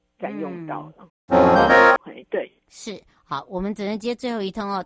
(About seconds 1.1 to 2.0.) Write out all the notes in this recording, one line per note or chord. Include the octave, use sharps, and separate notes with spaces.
F2 A2 F3 F#3 C4 C#4
D2 G#3 A#3 G6
C4 F4 A#4 C#5 D#5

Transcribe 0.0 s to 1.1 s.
占用到了。